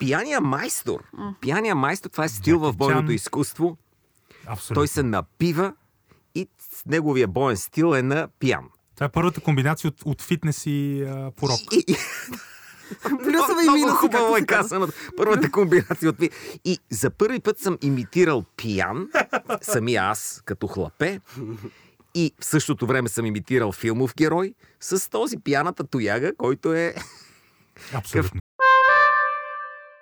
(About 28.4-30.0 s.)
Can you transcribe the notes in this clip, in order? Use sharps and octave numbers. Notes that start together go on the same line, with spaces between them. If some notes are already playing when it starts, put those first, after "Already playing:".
C5
C5
D5